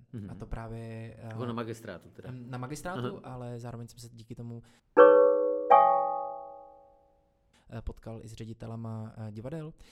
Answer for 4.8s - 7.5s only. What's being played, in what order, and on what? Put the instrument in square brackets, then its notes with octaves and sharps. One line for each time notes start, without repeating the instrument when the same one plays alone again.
[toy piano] D#4 G#4 B4 C#5 C#6 D6
C#5 E5 G5 G#5 C#6 D#6